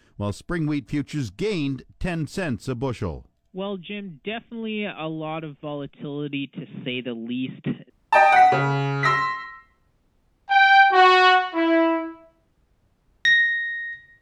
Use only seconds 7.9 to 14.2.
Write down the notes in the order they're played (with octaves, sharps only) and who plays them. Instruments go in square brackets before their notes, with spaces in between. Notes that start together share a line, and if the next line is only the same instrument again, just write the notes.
[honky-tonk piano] D#5 G5 A5
F#5 B6
C#3
C6 E6 A#6 B6
[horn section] G5
F#4
E4
[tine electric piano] A#6